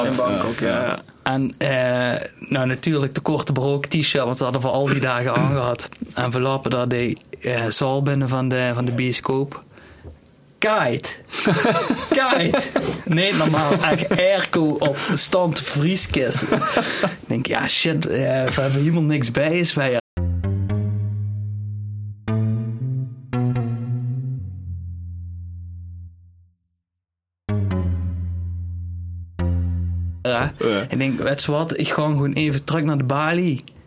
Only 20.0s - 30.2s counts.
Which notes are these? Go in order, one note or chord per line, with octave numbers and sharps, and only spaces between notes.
F2
G2
G#2
A2
A#2
C3
B2
B2
A#2
B2
C3
F#2
F2
G#2
G2
F#2
F2
F2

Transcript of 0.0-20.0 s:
in Bangkok, ja. ja. En eh, nou natuurlijk de korte broek t-shirt, want dat hadden we al die dagen aangehad. En we lopen daar de eh, zaal binnen van de, van de bioscoop. Kite. Kite. Nee, normaal. Echt airco op de stand vrieskist. ik denk, ja shit, eh, we hebben helemaal niks bij is bij hè.